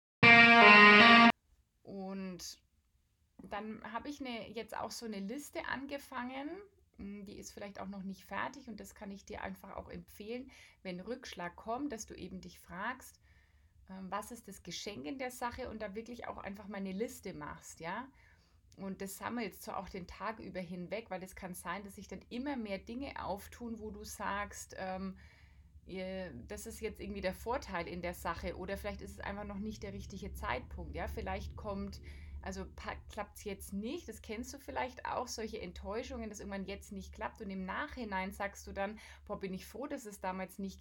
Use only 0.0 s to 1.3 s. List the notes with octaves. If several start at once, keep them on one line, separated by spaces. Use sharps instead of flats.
A#3
G#3
A#3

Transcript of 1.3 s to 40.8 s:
Und dann habe ich eine, jetzt auch so eine Liste angefangen. Hm, die ist vielleicht auch noch nicht fertig und das kann ich dir einfach auch empfehlen, wenn Rückschlag kommt, dass du eben dich fragst, ähm, was ist das Geschenk in der Sache und da wirklich auch einfach mal eine Liste machst, ja. Und das sammelst du auch den Tag über hinweg, weil es kann sein, dass sich dann immer mehr Dinge auftun, wo du sagst, ähm, das ist jetzt irgendwie der Vorteil in der Sache oder vielleicht ist es einfach noch nicht der richtige Zeitpunkt. Ja, vielleicht kommt also klappt es jetzt nicht, das kennst du vielleicht auch, solche Enttäuschungen, dass irgendwann jetzt nicht klappt und im Nachhinein sagst du dann, boah, bin ich froh, dass es damals nicht